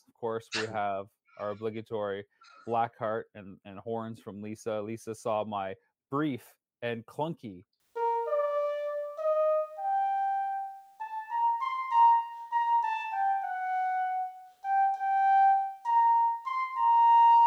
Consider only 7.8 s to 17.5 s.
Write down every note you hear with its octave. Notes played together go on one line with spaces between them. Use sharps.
A#4
D5
D#5
G5
A5
A#5
C6
A#5
A#5
A5
G5
F#5
G5
G5
A#5
C6
A#5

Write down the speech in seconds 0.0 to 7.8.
Of course, we have our obligatory Blackheart and, and horns from Lisa. Lisa saw my brief and clunky